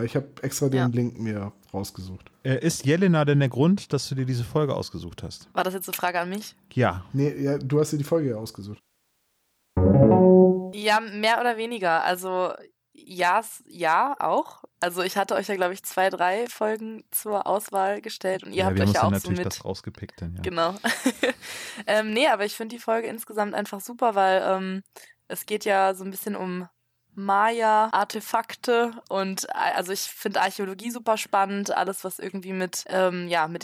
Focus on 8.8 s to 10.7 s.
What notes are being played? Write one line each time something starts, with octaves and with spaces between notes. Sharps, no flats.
F#2
G2
C#3
A2
F#3